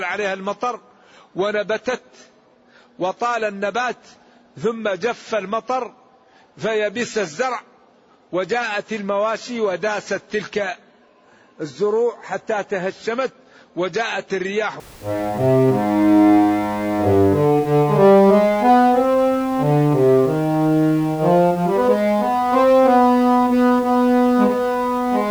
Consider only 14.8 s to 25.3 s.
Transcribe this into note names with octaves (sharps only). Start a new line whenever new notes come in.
G#2
C3
G#2
G2
D3
D3
G#3
G3
G#3
B3
C4
D3
C3
D#3
F3
F3
G3
B3
G#3
B3
C4
B3
B3
B3
G#3
B3
G#3